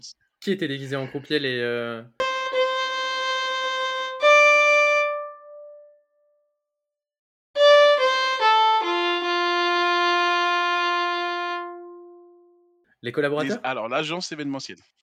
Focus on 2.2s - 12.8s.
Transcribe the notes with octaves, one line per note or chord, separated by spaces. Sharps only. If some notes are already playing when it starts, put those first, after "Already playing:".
Already playing: C5
C5
D5
D5
C5
A4
F4
F4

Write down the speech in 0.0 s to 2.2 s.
qui était déguisé en croupier les